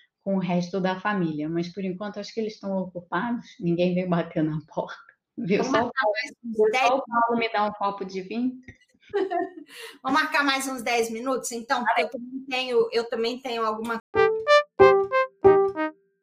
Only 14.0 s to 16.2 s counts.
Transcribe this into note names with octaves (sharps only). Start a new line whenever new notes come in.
G4 A4
D5
G4 C5
C5
D#4 G4
D#4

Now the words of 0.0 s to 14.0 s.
com o resto da família. Mas por enquanto acho que eles estão ocupados. Ninguém veio bater na porta. Viu? Só, o Paulo, só o Paulo me dá um copo de vinho. Vamos marcar mais uns 10 minutos, então, porque eu também tenho, eu também tenho alguma